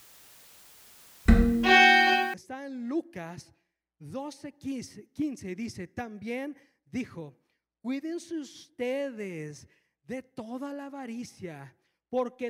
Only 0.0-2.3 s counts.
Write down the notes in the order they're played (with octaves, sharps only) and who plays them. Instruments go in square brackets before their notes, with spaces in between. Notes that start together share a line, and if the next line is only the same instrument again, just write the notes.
[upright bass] A#3 E4
[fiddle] F#4 G5